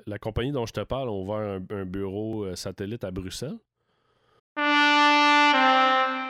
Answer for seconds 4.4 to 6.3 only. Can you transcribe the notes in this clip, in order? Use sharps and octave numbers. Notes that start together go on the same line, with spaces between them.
D4
C4